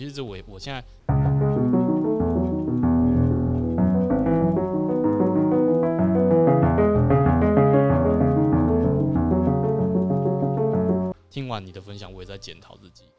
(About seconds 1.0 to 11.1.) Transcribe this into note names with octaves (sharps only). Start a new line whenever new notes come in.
C#2
C#2
G#3
B2
F#3
D#3
A3
E2
F#3
D#3
B2
E2
E1
E1
B2
E2
E3
F#2
B3
G#1
E3
F#2
F#3
D#3
B3
G#2
F#3
D#3
B3
E3
E4
F#2
B3
E3
C#3
E2
G#3
E1
C#3
E2
G#3
C#3
C#4
E2
G#3
C#3
D#3
E2
A3
F#1
D#3
E2
F#3
C#3
A3
F#2
F#3
C#3
F#3
C#3
A3
F#2
F#3